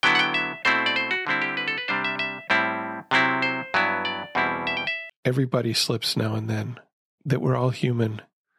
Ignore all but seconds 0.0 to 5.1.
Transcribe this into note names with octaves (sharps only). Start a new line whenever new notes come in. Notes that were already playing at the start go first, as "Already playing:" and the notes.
D3 F#3 B3 E4 G5
F#5
G5
E5
B2 A3 C4 E4 C5
D5
C5
F#4
D3 G3 C4 E4
G4
B4
A4
B4
C3 G3 D4 C5
E5
E5
A2 G3 C4 E4
C3 F#3 C4 E4
C5
G2 F#3 B3 E4
D5
E2 B2 G3 C4 E4
E5
G5
E5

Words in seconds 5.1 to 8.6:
everybody slips now and then, that we're all human,